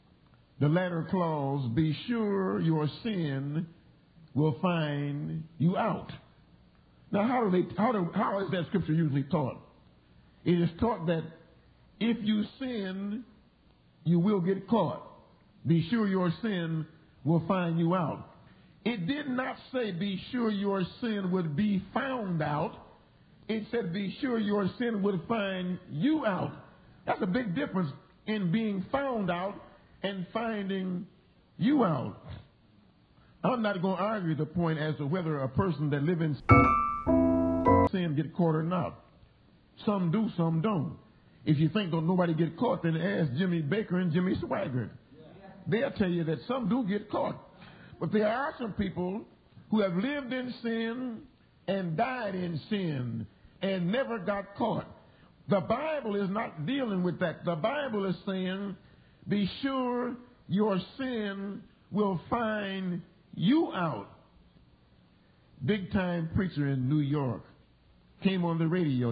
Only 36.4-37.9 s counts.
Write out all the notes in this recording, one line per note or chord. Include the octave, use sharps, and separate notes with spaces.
D#1 C#3 B3 D6 E6 C#7
D6
F2 E4
F#2 A#3 C5 B5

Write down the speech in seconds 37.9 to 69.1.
sin get caught or not. Some do, some don't. If you think don't nobody get caught, then ask Jimmy Bakker and Jimmy Swaggart. They'll tell you that some do get caught. But there are some people who have lived in sin and died in sin and never got caught. The Bible is not dealing with that. The Bible is saying, be sure your sin will find you out big time preacher in New York, came on the radio.